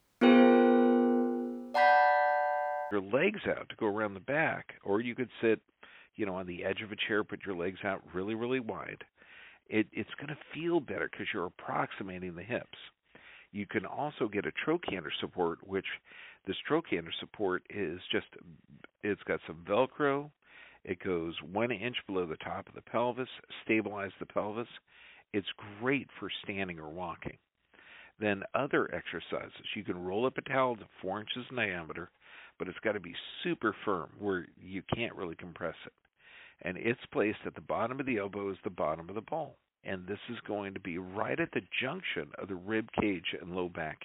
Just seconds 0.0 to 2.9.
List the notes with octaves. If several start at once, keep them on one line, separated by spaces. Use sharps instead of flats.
B3 F4 G#4 A#4 C5 G5
D5 F#5 A5 B5 G6 B6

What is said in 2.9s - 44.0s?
your legs out to go around the back, or you could sit, you know, on the edge of a chair, put your legs out really, really wide, it, it's going to feel better because you're approximating the hips. You can also get a trochanter support, which this trochanter support is just, it's got some Velcro. It goes one inch below the top of the pelvis, stabilize the pelvis. It's great for standing or walking. Then other exercises, you can roll up a towel to four inches in diameter, but it's got to be super firm where you can't really compress it. And it's placed at the bottom of the elbow is the bottom of the ball. And this is going to be right at the junction of the rib cage and low back